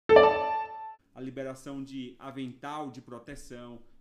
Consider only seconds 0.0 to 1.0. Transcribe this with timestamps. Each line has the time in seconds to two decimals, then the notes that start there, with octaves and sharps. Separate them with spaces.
0.09 A4
0.16 D5
0.23 A5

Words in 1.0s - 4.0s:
a liberação de avental de proteção,